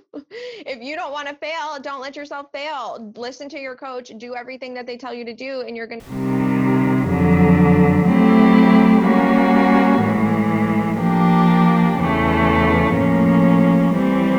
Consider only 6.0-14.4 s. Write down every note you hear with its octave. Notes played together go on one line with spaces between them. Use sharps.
C3 D#3 G3
F2 D3 F#3
F#3 A3 C4 E4 G4
G3 A#3 C#4 F#4
A2 E3 G#3
F3 A#3 D4 G4
E2 C#3 E3 A3
A2 F3 A#3 C#4
E3 G3 C4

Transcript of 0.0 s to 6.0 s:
if you don't want to fail, don't let yourself fail. Listen to your coach, do everything that they tell you to do, and you're going